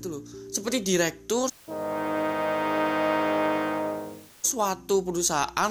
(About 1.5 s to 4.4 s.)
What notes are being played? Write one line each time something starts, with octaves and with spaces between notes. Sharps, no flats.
E2 G#2 D#3 D#4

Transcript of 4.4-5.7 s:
suatu perusahaan